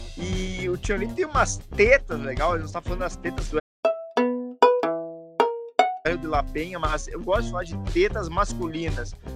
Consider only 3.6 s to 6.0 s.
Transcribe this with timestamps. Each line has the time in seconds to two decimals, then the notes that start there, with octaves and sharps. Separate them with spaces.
3.85 E5
4.17 B3
4.62 B4
4.83 E3
5.40 A#4
5.79 F#5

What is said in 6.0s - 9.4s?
Hélio de La Penha, mas eu gosto de falar de tetas masculinas,